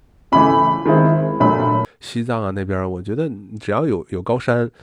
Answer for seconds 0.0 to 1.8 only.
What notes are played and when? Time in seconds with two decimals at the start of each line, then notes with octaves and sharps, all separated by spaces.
0.32 C#3 E3 A3 B5
0.85 D#3 G#3 C4 E4
1.40 A#2 F#3 A3 D4 B5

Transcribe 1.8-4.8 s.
西藏啊那边，我觉得只要有有高山，